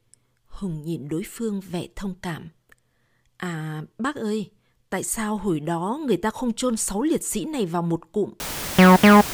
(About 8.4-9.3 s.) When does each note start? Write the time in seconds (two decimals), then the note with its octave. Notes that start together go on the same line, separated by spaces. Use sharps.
8.79 F#3
9.03 G#3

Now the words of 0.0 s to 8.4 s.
Hùng nhìn đối phương vẻ thông cảm. À, bác ơi, tại sao hồi đó người ta không chôn sáu liệt sĩ này vào một cụm